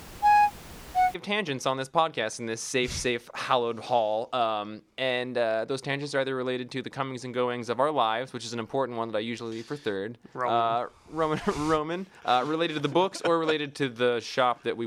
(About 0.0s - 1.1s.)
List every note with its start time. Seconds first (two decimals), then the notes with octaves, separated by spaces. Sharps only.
0.23 G#5
0.95 F#5